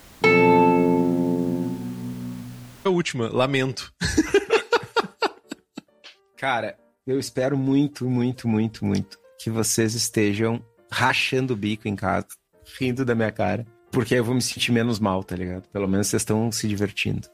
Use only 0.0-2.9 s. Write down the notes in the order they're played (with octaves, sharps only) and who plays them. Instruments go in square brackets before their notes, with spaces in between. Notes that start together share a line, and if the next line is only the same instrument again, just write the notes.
[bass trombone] F2 [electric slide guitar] B2 F#3 [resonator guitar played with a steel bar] A4